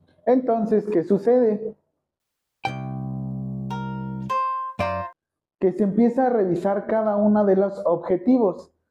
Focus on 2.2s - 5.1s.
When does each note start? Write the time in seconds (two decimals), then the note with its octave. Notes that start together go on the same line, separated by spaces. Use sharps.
2.65 C2 A#2 G5
3.70 A#4
4.30 C5
4.79 F#2 F4 C5 D5 A#5